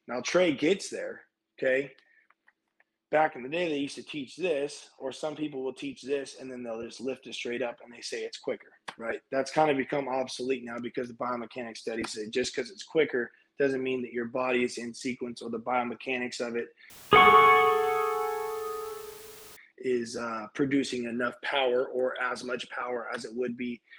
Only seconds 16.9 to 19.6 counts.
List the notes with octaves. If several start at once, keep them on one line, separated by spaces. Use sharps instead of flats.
G#4 A4 F#5 C#6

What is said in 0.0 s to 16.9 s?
Now Trey gets there, okay? Back in the day, they used to teach this, or some people will teach this, and then they'll just lift it straight up and they say it's quicker, right? That's kind of become obsolete now because the biomechanics studies say just because it's quicker doesn't mean that your body is in sequence or the biomechanics of it